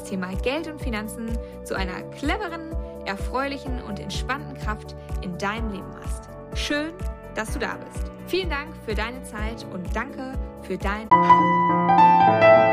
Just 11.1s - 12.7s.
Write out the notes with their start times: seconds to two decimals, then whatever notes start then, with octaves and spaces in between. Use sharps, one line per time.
11.11 F3 B5
11.29 B5
11.40 F3
11.69 F3
11.89 G5
11.98 F3 A5
12.20 G5
12.27 A2
12.42 E5
12.56 A2